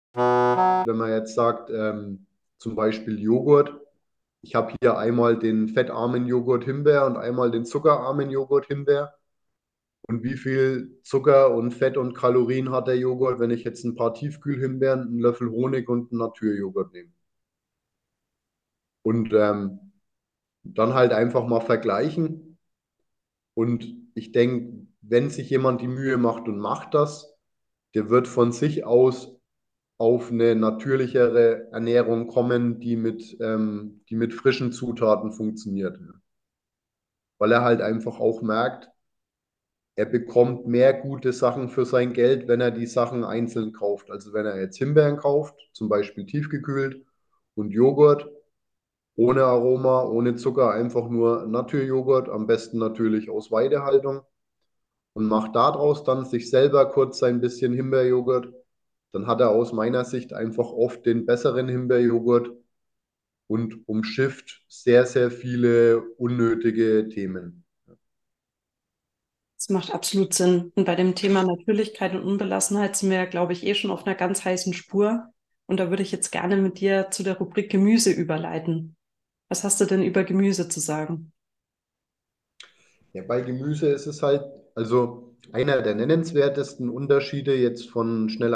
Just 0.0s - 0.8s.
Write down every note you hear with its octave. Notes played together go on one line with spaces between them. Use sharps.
B2
F#3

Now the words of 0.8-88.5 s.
wenn man jetzt sagt, ähm, zum Beispiel Joghurt. Ich habe hier einmal den fettarmen Joghurt Himbeer und einmal den zuckerarmen Joghurt Himbeer. Und wie viel Zucker und Fett und Kalorien hat der Joghurt, wenn ich jetzt ein paar Tiefkühlhimbeeren, einen Löffel Honig und einen Naturjoghurt nehme? Und ähm, dann halt einfach mal vergleichen. Und ich denke, wenn sich jemand die Mühe macht und macht das, der wird von sich aus auf eine natürlichere Ernährung kommen, die mit, ähm, die mit frischen Zutaten funktioniert. Weil er halt einfach auch merkt, er bekommt mehr gute Sachen für sein Geld, wenn er die Sachen einzeln kauft. Also wenn er jetzt Himbeeren kauft, zum Beispiel tiefgekühlt und Joghurt, ohne Aroma, ohne Zucker, einfach nur Naturjoghurt, am besten natürlich aus Weidehaltung und macht daraus dann sich selber kurz ein bisschen Himbeerjoghurt, dann hat er aus meiner Sicht einfach oft den besseren Himbeerjoghurt und umschifft sehr, sehr viele unnötige Themen. Das macht absolut Sinn. Und bei dem Thema Natürlichkeit und Unbelassenheit sind wir, glaube ich, eh schon auf einer ganz heißen Spur. Und da würde ich jetzt gerne mit dir zu der Rubrik Gemüse überleiten. Was hast du denn über Gemüse zu sagen? Ja, bei Gemüse ist es halt also einer der nennenswertesten Unterschiede jetzt von schnell